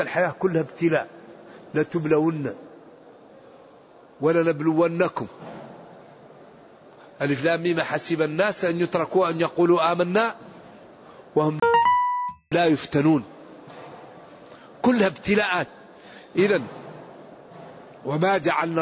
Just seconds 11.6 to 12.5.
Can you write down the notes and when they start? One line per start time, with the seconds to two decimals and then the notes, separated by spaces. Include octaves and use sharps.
11.62 A#4
11.74 A#5
11.85 B5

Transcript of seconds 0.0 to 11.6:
الحياة كلها ابتلاء. لتبلون ولنبلونكم ألف لام ميم. حسب الناس أن يتركوا أن يقولوا آمنا وهم